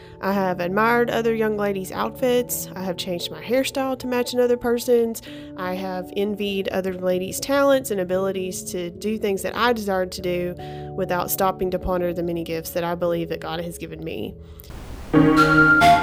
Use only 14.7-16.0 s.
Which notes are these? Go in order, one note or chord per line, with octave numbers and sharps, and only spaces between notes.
D#3 C#4
F6
D#2 F5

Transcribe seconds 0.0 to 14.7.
I have admired other young ladies' outfits. I have changed my hairstyle to match another person's. I have envied other ladies' talents and abilities to do things that I desired to do without stopping to ponder the many gifts that I believe that God has given me.